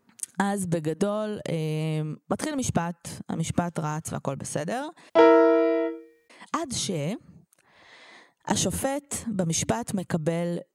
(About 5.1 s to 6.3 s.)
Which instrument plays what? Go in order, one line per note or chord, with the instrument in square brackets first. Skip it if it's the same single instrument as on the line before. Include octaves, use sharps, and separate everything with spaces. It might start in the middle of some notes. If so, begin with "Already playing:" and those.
[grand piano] E4 A#4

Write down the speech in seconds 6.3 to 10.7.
עד ש... השופט במשפט מקבל